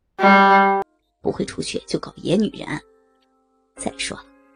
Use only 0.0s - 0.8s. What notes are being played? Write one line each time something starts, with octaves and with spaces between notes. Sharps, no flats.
G3